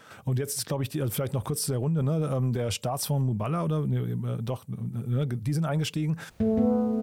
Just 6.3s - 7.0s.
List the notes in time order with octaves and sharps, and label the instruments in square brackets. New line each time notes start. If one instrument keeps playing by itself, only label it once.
[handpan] A3
B3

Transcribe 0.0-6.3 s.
Und jetzt ist, glaube ich, die, also vielleicht noch kurz zu der Runde, ne? Ähm, der Staatsfonds Mubala oder ne, äh, doch, ne, die sind eingestiegen.